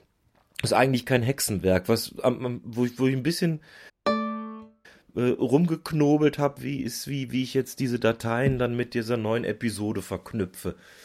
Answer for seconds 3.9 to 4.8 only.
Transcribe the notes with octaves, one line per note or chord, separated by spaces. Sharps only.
A3 D5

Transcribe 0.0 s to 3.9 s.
ist eigentlich kein Hexenwerk, was wo ich, wo ich ein bisschen